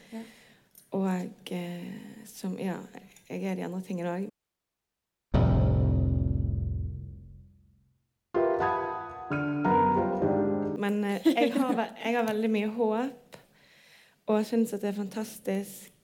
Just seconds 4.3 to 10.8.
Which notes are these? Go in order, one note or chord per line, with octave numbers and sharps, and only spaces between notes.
F1 C2 A2 D3
F4 G4 A#4 B4 E5
F#5 A5 B5 D#6 G#6
D3 F6 D#7
F#2 B3 A#4 F#5 A#5
G3 F4 C5 F5
G#2 D#3 D4 G4